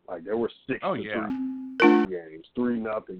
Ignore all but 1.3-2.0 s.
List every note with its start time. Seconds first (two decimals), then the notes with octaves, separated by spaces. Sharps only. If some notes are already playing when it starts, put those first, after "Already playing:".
Already playing: C4
1.80 A3 D4 F4 A#4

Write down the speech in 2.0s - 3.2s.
three games, three nothing.